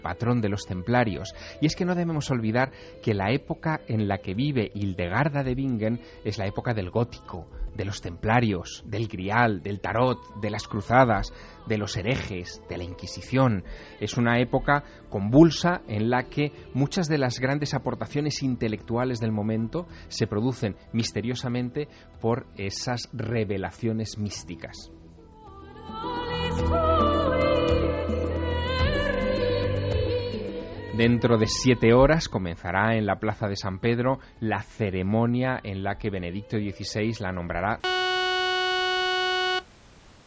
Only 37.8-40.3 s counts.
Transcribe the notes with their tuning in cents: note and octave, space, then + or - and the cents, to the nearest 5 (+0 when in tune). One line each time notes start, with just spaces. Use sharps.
F#4 -5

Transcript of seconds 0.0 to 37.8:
patrón de los templarios. Y es que no debemos olvidar que la época en la que vive Hildegarda de Bingen es la época del gótico, de los templarios, del grial, del tarot, de las cruzadas, de los herejes, de la Inquisición. Es una época convulsa en la que muchas de las grandes aportaciones intelectuales del momento se producen misteriosamente por esas revelaciones místicas. Dentro de siete horas comenzará en la Plaza de San Pedro la ceremonia en la que Benedicto XVI la nombrará